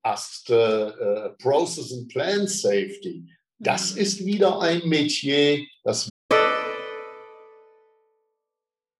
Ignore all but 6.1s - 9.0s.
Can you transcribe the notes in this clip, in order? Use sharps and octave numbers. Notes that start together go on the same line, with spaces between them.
A4 B4 D5 D#5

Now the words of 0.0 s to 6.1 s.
Ast, äh, äh, Process and Plan Safety, das mhm. ist wieder ein Metier, das